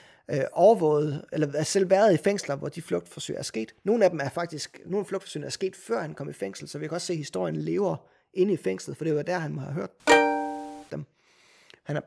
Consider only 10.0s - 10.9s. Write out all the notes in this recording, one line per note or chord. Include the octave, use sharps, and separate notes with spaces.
D4 A#4 G5